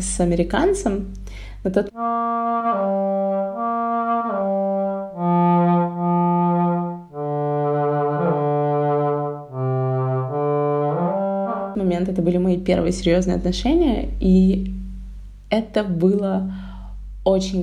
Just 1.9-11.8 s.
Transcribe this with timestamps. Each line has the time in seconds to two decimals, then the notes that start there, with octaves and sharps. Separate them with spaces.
1.94 A#3
2.62 A#3
2.73 G3
3.52 A#3
4.22 A#3
4.31 G3
5.11 F3
5.90 F3
7.10 D3
8.18 F3
8.28 D3
9.48 C3
10.27 D3
10.94 F3
11.07 G3
11.46 A#3
11.54 G3